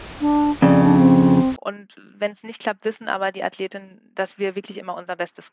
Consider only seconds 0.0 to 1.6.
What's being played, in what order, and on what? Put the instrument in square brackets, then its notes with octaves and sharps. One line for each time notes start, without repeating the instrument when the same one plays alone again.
[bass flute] D4
[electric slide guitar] F2 C#3 [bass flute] D5
[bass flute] D4
C4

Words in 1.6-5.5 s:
Und wenn es nicht klappt, wissen aber die Athletinnen, dass wir wirklich immer unser Bestes